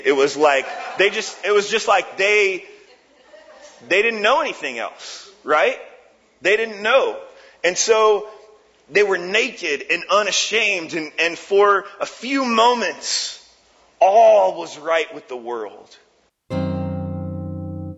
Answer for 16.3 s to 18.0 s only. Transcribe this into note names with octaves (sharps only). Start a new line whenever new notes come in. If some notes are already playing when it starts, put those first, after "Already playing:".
F#2 D#3 C4 C5